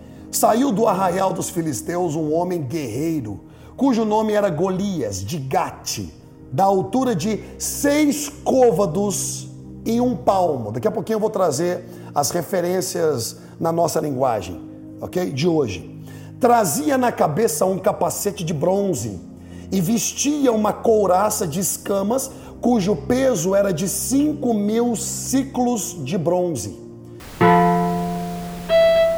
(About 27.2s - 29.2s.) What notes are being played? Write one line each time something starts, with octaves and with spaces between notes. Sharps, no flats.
F3 A4 B4
E5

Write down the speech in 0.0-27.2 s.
saiu do arraial dos filisteus um homem guerreiro, cujo nome era Golias, de Gate da altura de seis côvados em um palmo. Daqui a pouquinho eu vou trazer as referências na nossa linguagem, ok? De hoje. Trazia na cabeça um capacete de bronze e vestia uma couraça de escamas cujo peso era de cinco mil ciclos de bronze.